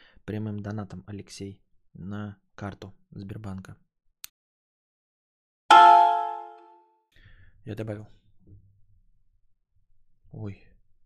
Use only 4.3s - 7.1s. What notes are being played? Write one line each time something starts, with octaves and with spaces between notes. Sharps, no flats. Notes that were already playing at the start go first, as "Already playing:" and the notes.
F4 A4 F5 G#5